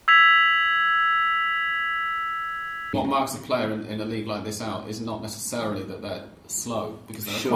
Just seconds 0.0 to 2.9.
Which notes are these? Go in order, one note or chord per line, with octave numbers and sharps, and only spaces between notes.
E6 G#6 B6 F7